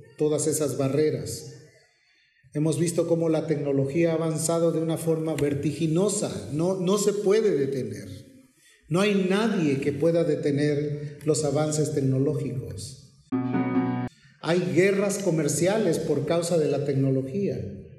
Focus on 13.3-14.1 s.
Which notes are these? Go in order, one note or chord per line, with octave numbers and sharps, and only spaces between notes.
B2
F#3 B3 F#4
B2